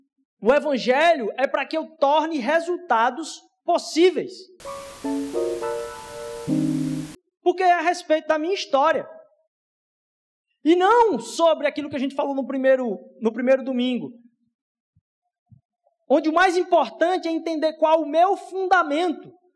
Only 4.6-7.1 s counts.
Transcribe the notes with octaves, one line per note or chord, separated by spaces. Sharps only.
C#5 B5 C#6 D6
C#4 A4 E5 A5
F4 F#4 A#4 C5 C#5 D#5
A#4 D5 A5 B5 E6 F#6
D#3 G3 C4 D4 D#4